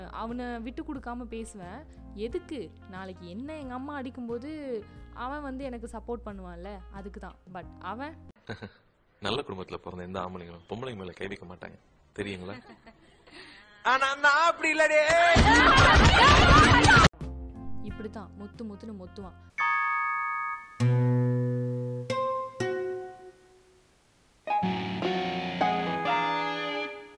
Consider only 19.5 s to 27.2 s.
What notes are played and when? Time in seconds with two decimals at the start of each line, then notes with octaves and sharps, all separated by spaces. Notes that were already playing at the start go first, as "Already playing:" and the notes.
19.58 A#5 C#6 D#6 G#6 A6 C#7
20.80 B2
22.10 C5
22.60 F#4
24.47 D#5 G#5
24.63 F#2 A2 F#3
25.02 F2 F4 F#4 C#5
25.61 G#3 G#4 F#5 G#5
25.87 E3
26.05 D4 D5 F5 A#5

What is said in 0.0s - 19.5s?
அவனை விட்டு கொடுக்காம பேசுவேன். எதுக்கு? நாளைக்கு என்ன எங்கள் அம்மா அடிக்கும்போது அவன் வந்து எனக்கு சப்போர்ட் பண்ணுவான்ல அதுக்கு தான் பட் அவன் நல்ல குடும்பத்துல பிறந்த எந்த ஆம்பளைங்களும் பொம்பளைங்க மேல கை வைக்க மாட்டாங்க. தெரியுங்களா? ஆனா நான் அப்படி இல்லடே. இப்படி தான் முத்து முத்துன்னு முத்துவான்.